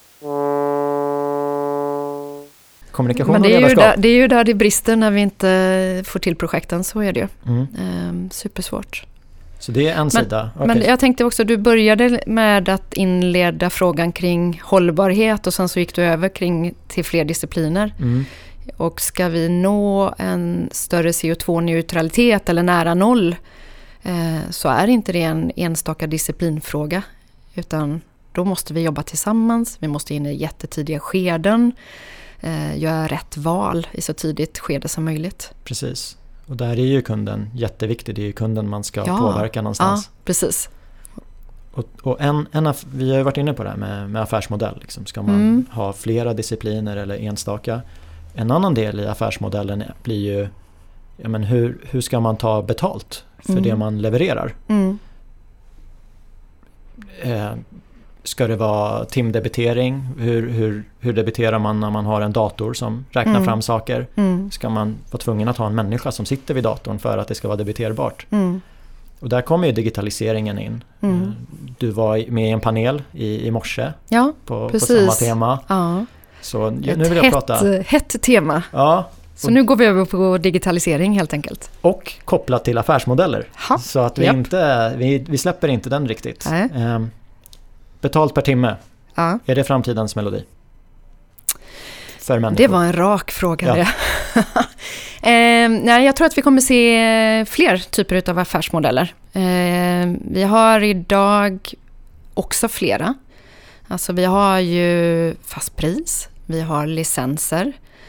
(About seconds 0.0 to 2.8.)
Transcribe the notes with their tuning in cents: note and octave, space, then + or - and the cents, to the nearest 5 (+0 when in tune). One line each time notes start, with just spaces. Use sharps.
D3 -40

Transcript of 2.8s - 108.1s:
kommunikation men och det är, ju ledarskap. där, det är ju där det brister när vi inte får till projekten, så är det ju. Mm. Ehm, supersvårt. Så det är en sida. Okej. Men jag tänkte också, du började med att inleda frågan kring hållbarhet och sen så gick du över kring till fler discipliner. mm. Och ska vi nå en större CO2-neutralitet eller nära noll eh, så är inte det en enstaka disciplinfråga. Utan då måste vi jobba tillsammans, vi måste in i jättetidiga skeden, eh, göra rätt val i så tidigt skede som möjligt. Precis. Och där är ju kunden jätteviktig. Det är ju kunden man ska Ja. påverka Ja, någonstans. precis. Och, och en, en vi har ju varit inne på det här med, med affärsmodell. Liksom. Ska man Mm. ha flera discipliner eller enstaka? En annan del i affärsmodellen blir ju ja, men hur, hur ska man ta betalt för Mm. det man levererar? Mm. Eh, ska det vara timdebitering? Hur, hur, hur debiterar man när man har en dator som räknar Mm. fram saker? Mm. Ska man vara tvungen att ha en människa som sitter vid datorn för att det ska vara debiterbart? Mm. Och där kommer ju digitaliseringen in. Mm. Eh, Du var med i en panel i, i morse Ja, på, på samma tema. ja. Så nu ett vill jag hett, prata... hett tema. Ja, Så nu går vi över på digitalisering helt enkelt. och kopplat till affärsmodeller. Ha. Så att vi Japp. inte, vi, vi släpper inte den riktigt. Nej. Ehm, betalt per timme, Ja. är det framtidens melodi? För människor? Det var en rak fråga Ja. det. eh, nej, jag tror att vi kommer se fler typer av affärsmodeller. Eh, vi har idag också flera. Alltså vi har ju fast pris, vi har licenser